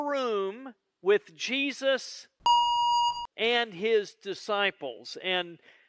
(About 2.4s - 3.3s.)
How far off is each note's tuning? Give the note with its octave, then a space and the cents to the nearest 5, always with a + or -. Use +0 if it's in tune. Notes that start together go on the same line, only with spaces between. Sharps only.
A#5 +40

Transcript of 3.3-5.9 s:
and his disciples. And